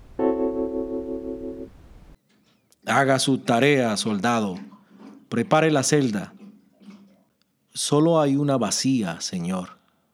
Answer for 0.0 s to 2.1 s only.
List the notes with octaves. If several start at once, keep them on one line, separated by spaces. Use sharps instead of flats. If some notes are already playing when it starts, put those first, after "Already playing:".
C4 E4 F#4 A4 C#5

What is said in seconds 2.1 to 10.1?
Haga su tarea, soldado. Prepare la celda. Solo hay una vacía, señor.